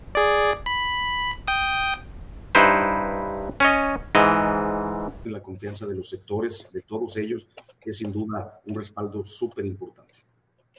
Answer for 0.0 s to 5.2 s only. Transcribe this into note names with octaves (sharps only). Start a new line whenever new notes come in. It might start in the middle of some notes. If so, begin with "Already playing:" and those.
G#4 D5
B5
G5 D#6
G2 D#4 E4 B4 C5
C#4 C#5 D#5
G#2 E3 D#5